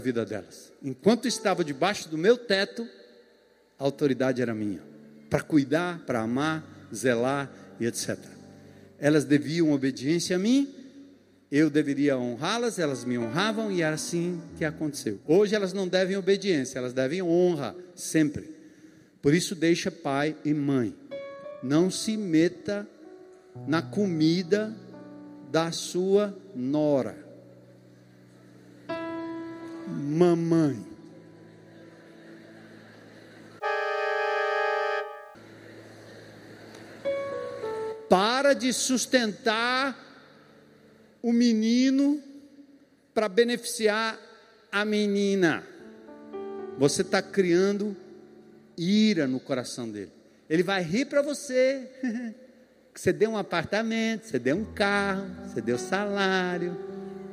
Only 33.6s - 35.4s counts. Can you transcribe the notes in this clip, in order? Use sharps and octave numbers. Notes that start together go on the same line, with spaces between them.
G#4 A4 D5 D#5 G5 G#5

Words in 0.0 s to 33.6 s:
a vida delas. Enquanto estava debaixo do meu teto, a autoridade era minha, para cuidar, para amar, zelar e etc. Elas deviam obediência a mim, eu deveria honrá-las, elas me honravam e era assim que aconteceu. Hoje elas não devem obediência, elas devem honra sempre. Por isso deixa pai e mãe. Não se meta na comida da sua nora. Mamãe.